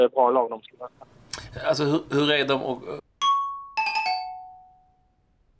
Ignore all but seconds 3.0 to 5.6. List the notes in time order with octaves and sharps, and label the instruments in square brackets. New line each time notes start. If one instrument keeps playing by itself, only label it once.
[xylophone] C#6
A5
G#5
A5
F#5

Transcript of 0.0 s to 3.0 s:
är bra lag de ska möta. Alltså hur, hur är de att,